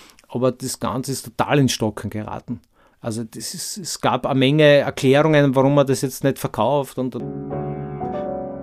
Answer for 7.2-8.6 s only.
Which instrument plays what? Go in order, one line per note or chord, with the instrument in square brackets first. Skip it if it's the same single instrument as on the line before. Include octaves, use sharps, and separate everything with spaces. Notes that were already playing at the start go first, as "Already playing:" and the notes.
Already playing: [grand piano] D2 C#3 G#3 C#4 F#4
D2 C#3 G#3 C#4 F#4
[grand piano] C#2 C#3 F#3 B3 [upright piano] F#5
[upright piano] D5
C#5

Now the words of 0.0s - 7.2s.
aber das Ganze ist total in Stocken geraten. Also ist, es gab eine Menge Erklärungen, warum man das jetzt nicht verkauft und da